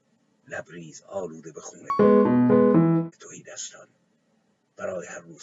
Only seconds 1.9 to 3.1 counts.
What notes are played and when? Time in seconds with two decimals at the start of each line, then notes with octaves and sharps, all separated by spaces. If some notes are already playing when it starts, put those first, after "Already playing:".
Already playing: C#6
1.99 G#3 B3
2.25 B2
2.50 G#3 B3
2.74 E3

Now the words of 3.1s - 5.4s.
توی دستان. برای هر روز